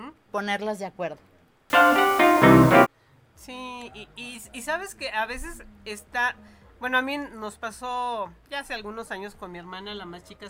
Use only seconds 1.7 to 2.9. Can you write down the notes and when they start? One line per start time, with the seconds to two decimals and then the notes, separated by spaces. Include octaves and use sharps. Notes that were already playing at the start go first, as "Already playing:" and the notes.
1.73 D4 C5 F5 F#5
1.96 G4 F#5
2.19 D#4 F4
2.42 C2 C3 E3 D#4
2.71 F#3 A#3 C4 E4 F4 G4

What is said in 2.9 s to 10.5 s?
Sí, y, y, sabes que a veces está... Bueno, a mí nos pasó ya hace algunos años con mi hermana, la más chica